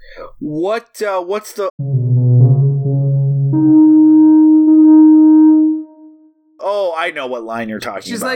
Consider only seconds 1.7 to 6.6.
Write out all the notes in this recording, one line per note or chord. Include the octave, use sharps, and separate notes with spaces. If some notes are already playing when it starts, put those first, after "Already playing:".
C#3
B2
B2
C#3
C#3
C#3
D#4
D#4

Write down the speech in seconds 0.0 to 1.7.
What? Uh, what's the?